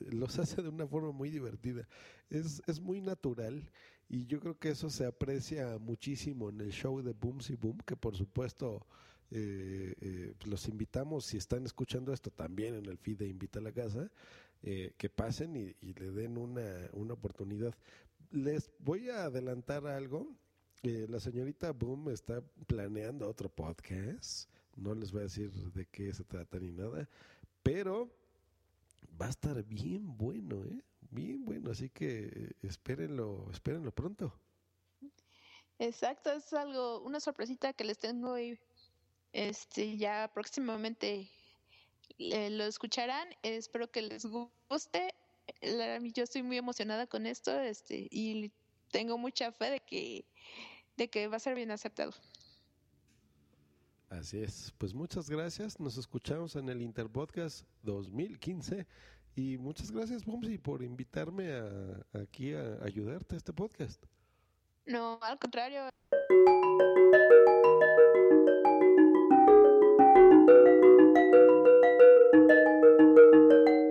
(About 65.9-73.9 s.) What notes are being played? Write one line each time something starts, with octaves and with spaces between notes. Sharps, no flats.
C#5
F#4
G#5
B5
C#5
F#4
D#5
A#4
G#5
B5
D#5
A#4
F#4
D#4
C#5
G#5
F#4
D#4
F4
C#4
G#4
C#5
F4
C#4
F#4
D#4
B4
F5
F#4
D#4
F5
B4
B5
B4
F5
B4
A#4
D#4
D#5
G#5
A#4
D#4
A#4
D#4
C#5
F#5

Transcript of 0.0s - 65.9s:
los hace de una forma muy divertida. Es, es muy natural y yo creo que eso se aprecia muchísimo en el show de Booms y Boom, que por supuesto eh, eh, los invitamos, si están escuchando esto también en el feed de Invita a la Casa, eh, que pasen y, y le den una, una oportunidad. Les voy a adelantar algo. Eh, la señorita Boom está planeando otro podcast. No les voy a decir de qué se trata ni nada, pero va a estar bien bueno, ¿eh? Bien bueno, así que eh, espérenlo, espérenlo pronto. Exacto, es algo, una sorpresita que les tengo hoy. Este, ya próximamente eh, lo escucharán. Espero que les guste. Yo estoy muy emocionada con esto, este, y tengo mucha fe de que, de que va a ser bien aceptado. Así es. Pues muchas gracias. Nos escuchamos en el Interpodcast 2015. Y muchas gracias, Bumsy, por invitarme a, aquí a ayudarte a este podcast. No, al contrario,